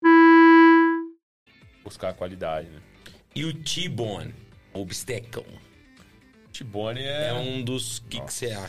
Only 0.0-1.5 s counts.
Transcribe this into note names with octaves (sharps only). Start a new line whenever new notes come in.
E4